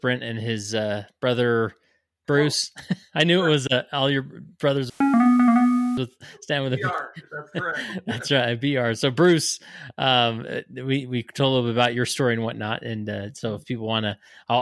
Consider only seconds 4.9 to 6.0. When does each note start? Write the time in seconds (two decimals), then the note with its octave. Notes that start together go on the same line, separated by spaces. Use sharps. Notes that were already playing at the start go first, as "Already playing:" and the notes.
5.00 C#4
5.14 A#3
5.20 B3
5.39 B3
5.48 A#3
5.56 B3